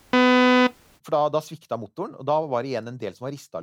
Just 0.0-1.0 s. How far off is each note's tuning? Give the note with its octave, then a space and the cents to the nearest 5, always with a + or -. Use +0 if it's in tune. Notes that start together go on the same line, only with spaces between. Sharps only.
B3 +25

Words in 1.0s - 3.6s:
For da, da svikta motoren, og da var det igjen en del som var rista